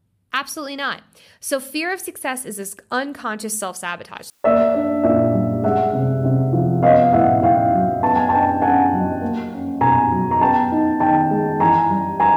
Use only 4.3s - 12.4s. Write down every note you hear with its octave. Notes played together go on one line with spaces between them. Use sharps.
A#3 D5 E5
D4
A#2 D5 E5
G3
G#3 E5 F#5
C3
C3
F3
B3 D#5 F5
A2 E5 F#5
A2 F5 G5
F#3
B3 A5
G#5
D4 G5 A5
C#3 F#5 G#5
F#3
A#3
C#4
B2 G#5 A#5
F#3
A#5
B3 G5 A5
D#4
D#3 G5 A5
G#3
E3 G#5 A#5
G3
G#5 A#5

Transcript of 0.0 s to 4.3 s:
Absolutely not. So fear of success is this unconscious self-sabotage.